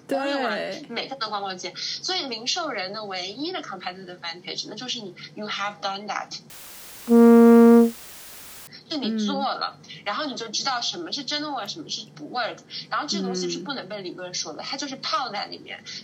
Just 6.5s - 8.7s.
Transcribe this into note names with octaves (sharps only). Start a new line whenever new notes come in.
A#3